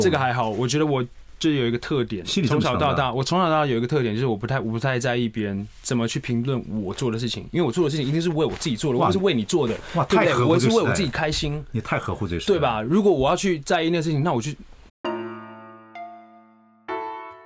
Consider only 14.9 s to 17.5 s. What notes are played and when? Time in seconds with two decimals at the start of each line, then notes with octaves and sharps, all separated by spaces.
15.05 A2 F4 D#5 A#5
15.95 F5
16.88 E4 F#4 A4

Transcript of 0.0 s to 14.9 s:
这个还好，我觉得我就有一个特点，从小到大，我从小到大有一个特点，就是我不太我不太在意别人怎么去评论我做的事情，因为我做的事情一定是为我自己做的，我是为你做的，哇对不对？我是为我自己开心，你太合乎这事，对？吧？如果我要去在意那个事情，那我去。